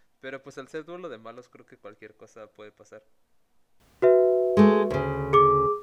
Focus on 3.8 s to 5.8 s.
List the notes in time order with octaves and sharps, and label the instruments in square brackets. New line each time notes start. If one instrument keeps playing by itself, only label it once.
[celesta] F#4 B4 E5
[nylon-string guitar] G#3 A3
D2 C#3
[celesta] G#4 D6